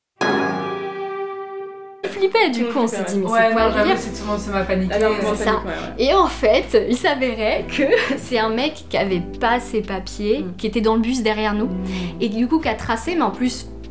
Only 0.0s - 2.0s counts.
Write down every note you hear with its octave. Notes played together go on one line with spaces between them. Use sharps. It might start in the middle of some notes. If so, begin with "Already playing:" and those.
G#1 F#2 G4 G#5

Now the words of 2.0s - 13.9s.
ils flippaient, du coup, on s'est dit, mais Ouais, c'est quoi le délire? tout le monde se m'a paniqué. Ah non, on c'est panique, ça. ouais, ouais. Et en fait, il s'avérait que c'est un mec qui avait pas ses papiers, Mm. qui était dans le bus derrière nous, et du coup qui a tracé, mais en plus,